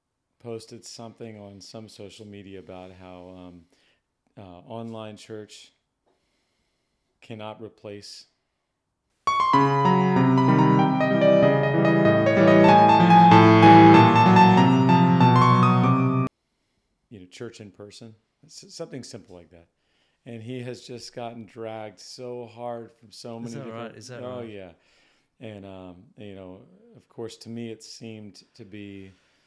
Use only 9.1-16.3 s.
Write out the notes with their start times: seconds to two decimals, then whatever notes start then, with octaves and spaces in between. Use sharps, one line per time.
9.27 C#6
9.40 C6
9.53 C#3 B5
9.85 F#3 A#5
10.16 C3 A#5
10.38 B5
10.48 D#3 G3 B5
10.59 A#5
10.79 C3 G5
11.00 D#5
11.11 E3 G3
11.21 D5
11.42 C#3 D#5
11.63 D#5
11.74 E3 G3
11.85 D#5
12.05 A2 D#5
12.26 C#5
12.37 E3 G3
12.48 D#5
12.64 A5
12.68 A2 G#5
12.89 A5
13.00 F3
13.10 G#5
13.31 A2 A5
13.63 E3 G3 G#5
13.94 A#2 A5
14.16 A5
14.26 F#3
14.36 A5
14.57 C3 A#5
14.89 F3 A5
15.20 B2 A5
15.36 C6
15.42 C#6
15.52 F#3
15.63 D#6
15.83 C3 D6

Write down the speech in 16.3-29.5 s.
you know church in person It's something simple like that and he has just gotten dragged so hard from so many that different right? Is that oh right? yeah and um, you know of course to me it seemed to be